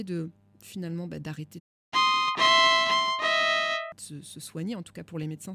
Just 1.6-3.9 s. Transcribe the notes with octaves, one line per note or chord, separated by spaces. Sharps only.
C6 D#6
E5 C6
C6
D#5 E5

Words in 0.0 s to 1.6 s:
de finalement bah, d'arrêter